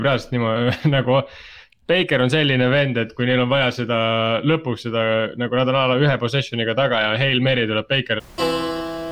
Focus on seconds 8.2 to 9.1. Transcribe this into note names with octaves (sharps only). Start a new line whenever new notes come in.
E3 C4 E4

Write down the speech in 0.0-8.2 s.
võib reaalselt niimoodi nagu. Baker on selline vend, et kui neil on vaja seda lõpuks seda nagu nad on a la ühe possession'iga taga ja Hail Mary tuleb, Baker